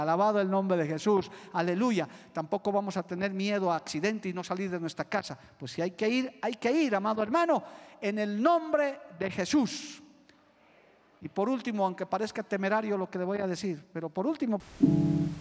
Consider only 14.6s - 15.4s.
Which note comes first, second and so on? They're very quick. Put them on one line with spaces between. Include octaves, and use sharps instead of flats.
G2 D3 E3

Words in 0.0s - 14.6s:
Alabado el nombre de Jesús. Aleluya. Tampoco vamos a tener miedo a accidente y no salir de nuestra casa. Pues si hay que ir, hay que ir, amado hermano, en el nombre de Jesús. Y por último, aunque parezca temerario lo que le voy a decir, pero por último,